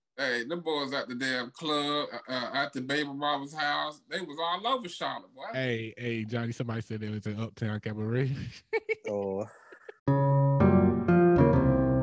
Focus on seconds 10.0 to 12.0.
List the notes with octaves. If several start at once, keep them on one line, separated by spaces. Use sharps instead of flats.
C#3
F#2 A#2 G3
F3
D#2 C#3 A#3
C2 C3